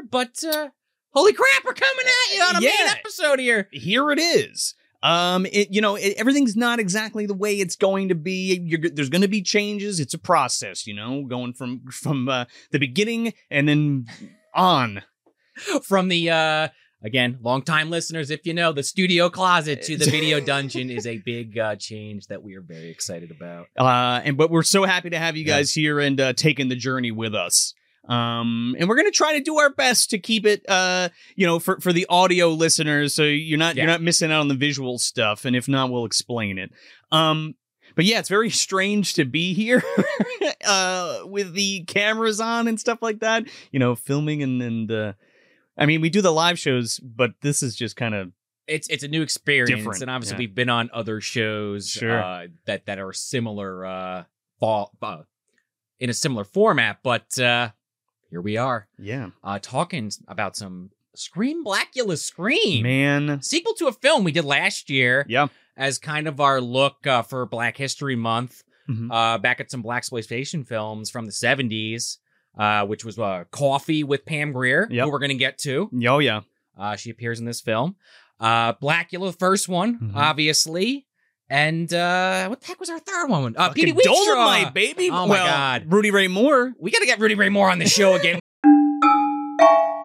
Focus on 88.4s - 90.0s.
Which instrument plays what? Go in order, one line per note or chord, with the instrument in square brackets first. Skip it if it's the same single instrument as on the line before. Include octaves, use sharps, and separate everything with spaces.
[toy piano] D4
G#5 A5 D#6 E6
E5 F5 G5 G#5 A#5 C#6